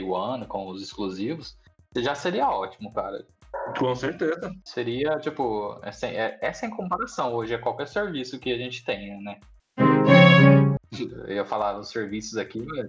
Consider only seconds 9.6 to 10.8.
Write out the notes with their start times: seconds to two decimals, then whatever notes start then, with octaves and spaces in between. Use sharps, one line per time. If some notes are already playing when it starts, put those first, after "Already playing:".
9.79 C3 D#3 G#3 C4
10.07 C#3 F3 C4 C#5
10.36 C#3 G3 C#4